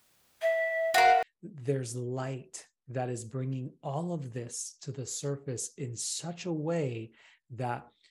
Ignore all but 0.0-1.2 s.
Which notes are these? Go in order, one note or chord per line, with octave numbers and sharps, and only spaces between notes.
E5
F#4 A#4 F5